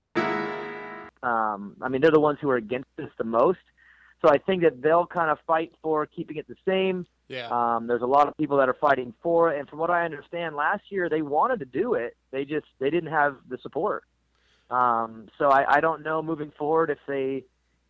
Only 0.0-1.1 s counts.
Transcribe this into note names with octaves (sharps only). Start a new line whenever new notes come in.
G#1 G#3 A#3 E4 E5 F#5